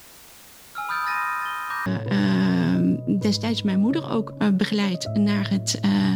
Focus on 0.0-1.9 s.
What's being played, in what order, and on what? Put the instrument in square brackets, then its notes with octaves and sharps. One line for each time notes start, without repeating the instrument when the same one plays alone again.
[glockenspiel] G#5 E6 F6
B5 D#6 F6 G6 A6 D7
C6 F6 A6 A#6 D#7
A6 G7
A#5 B5 D6 G6 A#6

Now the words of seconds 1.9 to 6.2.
uh, destijds mijn moeder ook uh, begeleid naar het,